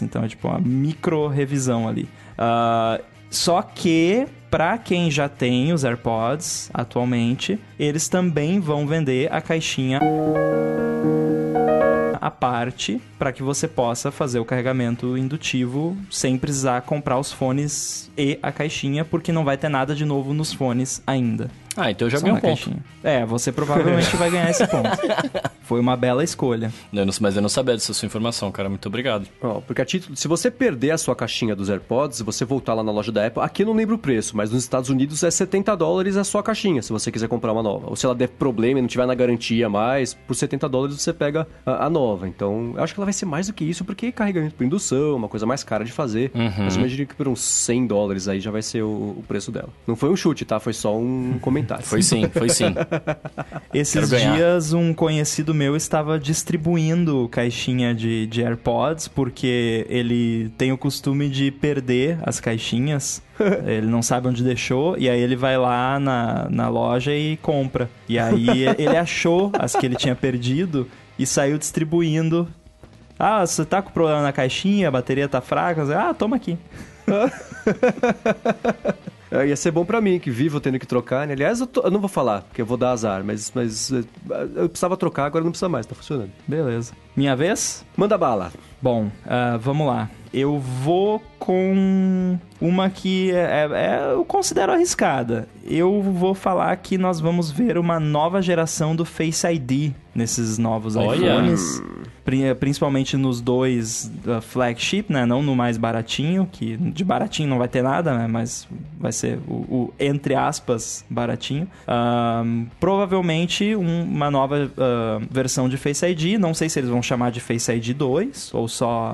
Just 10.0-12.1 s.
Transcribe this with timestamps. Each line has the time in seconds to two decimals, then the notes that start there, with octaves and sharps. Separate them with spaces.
10.01 D#3 F#5
10.18 D#5
10.26 D#3
10.35 C#5
10.52 A#3
10.78 A#3
11.03 D#3
11.29 D#3
11.55 A#3 F#5
11.68 D#5
11.81 A#3 C#5
11.93 C#5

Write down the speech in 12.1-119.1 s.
à parte para que você possa fazer o carregamento indutivo sem precisar comprar os fones e a caixinha, porque não vai ter nada de novo nos fones ainda. Ah, então eu já ganhei um ponto. caixinha. É, você provavelmente vai ganhar esse ponto. Foi uma bela escolha. Eu não- mas eu não sabia dessa sua informação, cara. Muito obrigado. Ó, porque a título, se você perder a sua caixinha dos AirPods, se você voltar lá na loja da Apple, aqui eu não lembro o preço, mas nos Estados Unidos é 70 dólares a sua caixinha, se você quiser comprar uma nova. Ou se ela der problema e não tiver na garantia mais, por 70 dólares você pega a, a nova. Então, eu acho que ela vai ser mais do que isso, porque carregamento por indução, uma coisa mais cara de fazer. Mas eu imagino que por uns 100 dólares aí já vai ser o, o preço dela. Não foi um chute, tá? Foi só um comentário. Foi sim, foi sim. Esses dias, um conhecido meu estava distribuindo caixinha de, de AirPods, porque ele tem o costume de perder as caixinhas. ele não sabe onde deixou, e aí ele vai lá na, na loja e compra. E aí ele achou as que ele tinha perdido e saiu distribuindo. Ah, você tá com problema na caixinha, a bateria tá fraca? Ah, toma aqui. É, ia ser bom pra mim, que vivo tendo que trocar, né? Aliás, eu, tô- eu não vou falar, porque eu vou dar azar, mas, mas é, eu precisava trocar, agora não precisa mais, tá funcionando. Beleza. Minha vez? Manda bala. Bom, ah, vamos lá. Eu vou com uma que é, é- é- eu considero arriscada. Eu vou falar que nós vamos ver uma nova geração do Face ID nesses novos Olha. iPhones. Pri- Principalmente nos dois ah, flagship, né? Não no mais baratinho, que de baratinho não vai ter nada, né? Mas vai ser o, o, entre aspas, baratinho. Ahn, provavelmente um- uma nova ah, versão de Face ID. Não sei se eles vão chamar de Face ID 2 ou só.